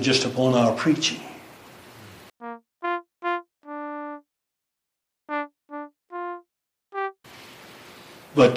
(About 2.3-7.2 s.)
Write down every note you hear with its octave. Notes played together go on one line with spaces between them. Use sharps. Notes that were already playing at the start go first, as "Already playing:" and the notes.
A#3
F4
F4
D4
D4
D4
F4
G4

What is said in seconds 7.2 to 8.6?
But